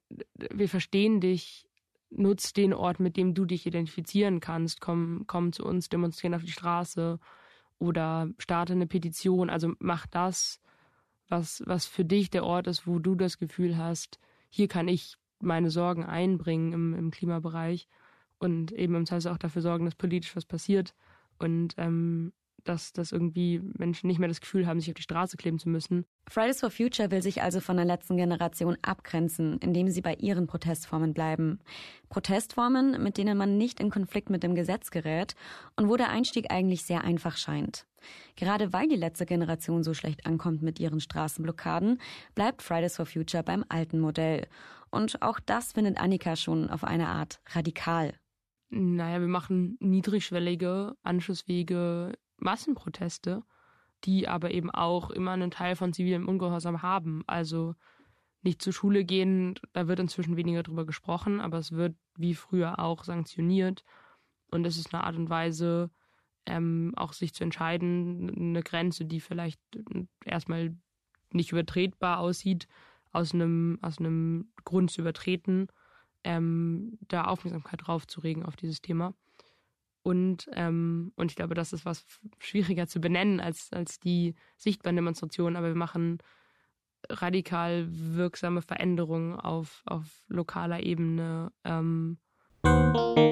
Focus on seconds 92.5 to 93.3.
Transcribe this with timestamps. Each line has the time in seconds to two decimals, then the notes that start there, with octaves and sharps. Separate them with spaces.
92.64 D#2 B3 C5 F#5
92.94 A#3 F4
93.16 D#3 A#3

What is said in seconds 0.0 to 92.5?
wir verstehen dich, nutz den Ort, mit dem du dich identifizieren kannst. Komm, komm zu uns, demonstrieren auf die Straße oder starte eine Petition. Also mach das, was, was für dich der Ort ist, wo du das Gefühl hast, hier kann ich meine Sorgen einbringen im, im Klimabereich und eben im Zweifel auch dafür sorgen, dass politisch was passiert. Und ähm, dass, dass irgendwie Menschen nicht mehr das Gefühl haben, sich auf die Straße kleben zu müssen. Fridays for Future will sich also von der letzten Generation abgrenzen, indem sie bei ihren Protestformen bleiben. Protestformen, mit denen man nicht in Konflikt mit dem Gesetz gerät und wo der Einstieg eigentlich sehr einfach scheint. Gerade weil die letzte Generation so schlecht ankommt mit ihren Straßenblockaden, bleibt Fridays for Future beim alten Modell. Und auch das findet Annika schon auf eine Art radikal. Naja, wir machen niedrigschwellige Anschlusswege Massenproteste, die aber eben auch immer einen Teil von zivilem Ungehorsam haben. Also nicht zur Schule gehen, da wird inzwischen weniger drüber gesprochen, aber es wird wie früher auch sanktioniert. Und es ist eine Art und Weise, ähm, auch sich zu entscheiden, eine Grenze, die vielleicht erstmal nicht übertretbar aussieht, aus einem, aus einem Grund zu übertreten, ähm, da Aufmerksamkeit drauf zu regen auf dieses Thema. Und, ähm, und ich glaube, das ist was schwieriger zu benennen als, als die sichtbaren Demonstrationen, aber wir machen radikal wirksame Veränderungen auf, auf lokaler Ebene, ähm,